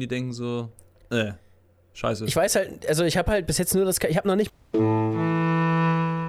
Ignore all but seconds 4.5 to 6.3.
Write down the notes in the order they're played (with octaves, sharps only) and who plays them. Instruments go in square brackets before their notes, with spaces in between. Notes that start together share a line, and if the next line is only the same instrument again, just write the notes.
[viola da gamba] A2 [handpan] E4 A4
[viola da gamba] E3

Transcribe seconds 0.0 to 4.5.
die denken so, äh, scheiße. Ich weiß halt, also ich habe halt bis jetzt nur das, ich habe noch nicht